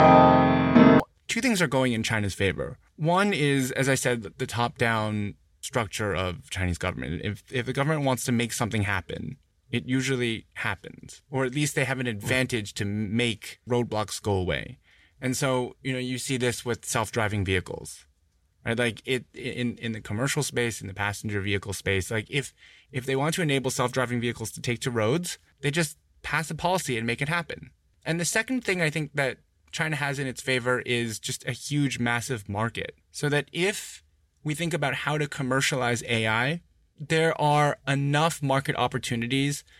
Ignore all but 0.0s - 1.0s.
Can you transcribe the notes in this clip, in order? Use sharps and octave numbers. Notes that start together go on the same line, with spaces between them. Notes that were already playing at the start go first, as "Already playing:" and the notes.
Already playing: F2 C3 D#3 A3 D#5 G5
C3 D#3 A3